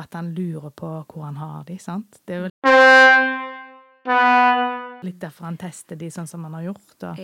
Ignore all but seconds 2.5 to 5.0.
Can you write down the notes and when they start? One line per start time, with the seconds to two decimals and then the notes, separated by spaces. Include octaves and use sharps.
2.65 C4
4.08 B3